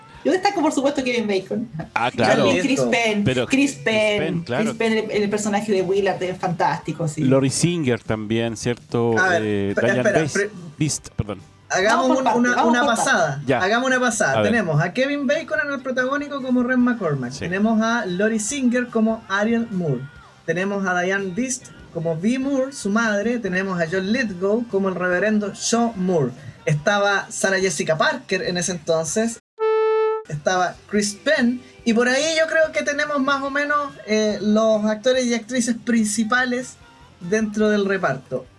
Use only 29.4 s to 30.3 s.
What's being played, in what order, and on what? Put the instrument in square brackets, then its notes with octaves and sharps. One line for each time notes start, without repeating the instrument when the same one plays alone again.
[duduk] A4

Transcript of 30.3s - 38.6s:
Estaba Chris Penn. Y por ahí yo creo que tenemos más o menos eh, los actores y actrices principales dentro del reparto.